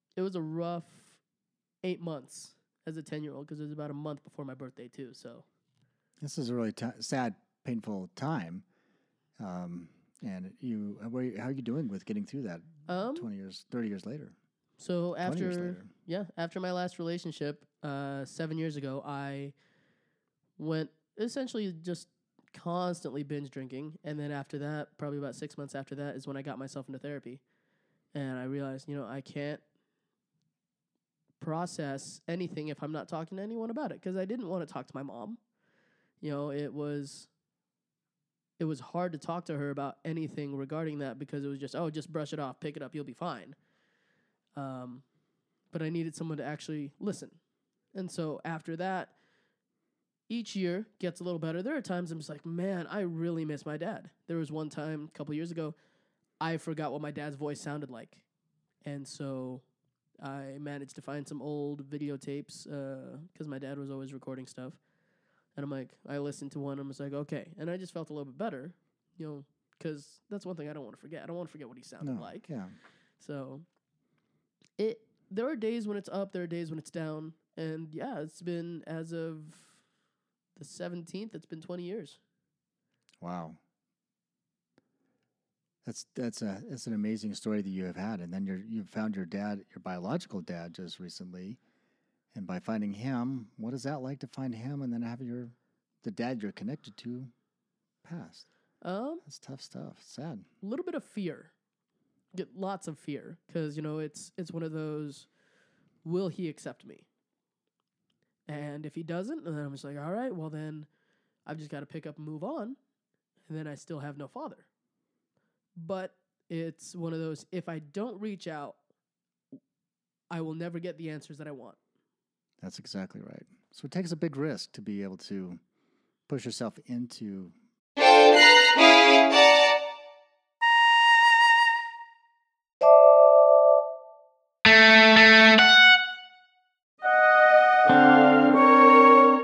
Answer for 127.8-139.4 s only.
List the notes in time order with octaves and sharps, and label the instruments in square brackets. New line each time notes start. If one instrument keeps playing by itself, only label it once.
[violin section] D4 F4 A4 C5 G5
B4 A#5 F#6 C7
C#4 E4 G#4 F5 D#6
D5 F#5 A5 A#5
[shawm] A#5
[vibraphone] C5 D5 E5 A5 D6
[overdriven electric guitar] A3
A3
F#5
[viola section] D#5 [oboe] F#5
[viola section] D3 F5 [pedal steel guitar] C4 D4
[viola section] A#4 C#5 [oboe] C#6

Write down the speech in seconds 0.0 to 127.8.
it was a rough eight months as a 10 year old because it was about a month before my birthday too so This is a really t- sad, painful time. Um, and you, how are you, how are you doing with getting through that? um Twenty years, thirty years later. So after yeah after my last relationship uh seven years ago i went essentially just constantly binge drinking. And then after that probably about six months after that is when i got myself into therapy. And i realized you know i can't process anything if i'm not talking to anyone about it because i didn't want to talk to my mom. You know it was it was hard to talk to her about anything regarding that because it was just oh just brush it off pick it up you'll be fine um, but i needed someone to actually listen and so after that each year gets a little better there are times i'm just like man i really miss my dad there was one time a couple years ago i forgot what my dad's voice sounded like and so i managed to find some old videotapes because my dad was always recording stuff and I'm like, I listened to one. I'm just like, okay, and I just felt a little bit better, you know, because that's one thing I don't want to forget. I don't want to forget what he sounded No, like. yeah. So, it there are days when it's up, there are days when it's down, and yeah, it's been as of the 17th. It's been 20 years. Wow. That's that's a that's an amazing story that you have had, and then you're you found your dad, your biological dad, just recently, and by finding him, what is that like to find him, and then have your the dad you're connected to passed? Um, That's tough stuff. Sad. a little bit of fear, get lots of fear because you know it's it's one of those. Will he accept me? And if he doesn't, then I'm just like, all right, well then, I've just got to pick up and move on, and then I still have no father. But it's one of those. If I don't reach out, I will never get the answers that I want. That's exactly right. So it takes a big risk to be able to push yourself into